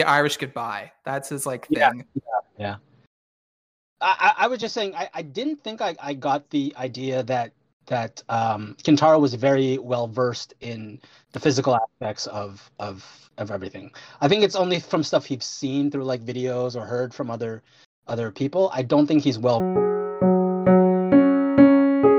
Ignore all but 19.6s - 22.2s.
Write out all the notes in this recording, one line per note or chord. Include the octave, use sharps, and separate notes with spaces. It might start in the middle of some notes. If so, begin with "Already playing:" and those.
Already playing: F#3
G#4
F#3
F#3
C#4
C#4
G#4